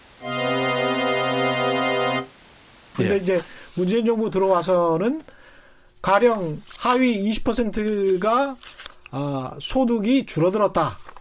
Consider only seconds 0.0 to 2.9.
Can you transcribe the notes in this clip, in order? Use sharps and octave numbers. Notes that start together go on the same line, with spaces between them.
C3 B3 D#5 F5 C6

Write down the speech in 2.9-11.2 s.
근데 예. 이제 문재인 정부 들어와서는 가령 하위 20%가 아, 소득이 줄어들었다.